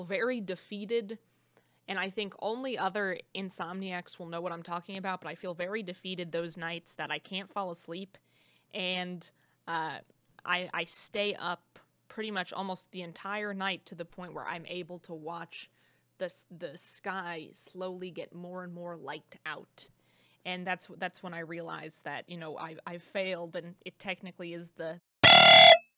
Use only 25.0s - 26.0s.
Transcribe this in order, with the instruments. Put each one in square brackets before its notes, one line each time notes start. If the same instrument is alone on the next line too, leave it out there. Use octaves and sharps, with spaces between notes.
[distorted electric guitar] E5 F5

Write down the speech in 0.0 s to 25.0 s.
very defeated and I think only other insomniacs will know what I'm talking about, but I feel very defeated those nights that I can't fall asleep and uh, I, I stay up pretty much almost the entire night to the point where I'm able to watch the, the sky slowly get more and more light out. And that's that's when I realized that you know I I failed and it technically is the